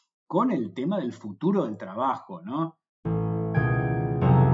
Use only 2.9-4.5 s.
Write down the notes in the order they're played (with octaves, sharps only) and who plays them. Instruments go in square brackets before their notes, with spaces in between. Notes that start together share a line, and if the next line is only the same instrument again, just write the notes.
[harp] A1
C#2 B2 D#3 G5 G#6
B1 F2 C3 C#5 A#5 E7